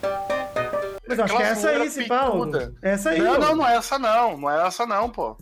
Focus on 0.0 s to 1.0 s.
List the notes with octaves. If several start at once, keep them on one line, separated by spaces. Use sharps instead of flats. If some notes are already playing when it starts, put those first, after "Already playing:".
G3 D5
C4 D#4 D5
B2 D#5
D5
G3